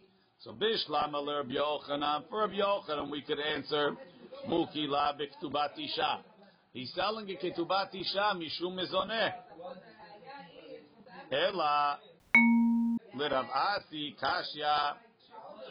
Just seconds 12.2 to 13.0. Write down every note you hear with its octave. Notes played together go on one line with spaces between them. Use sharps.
A#3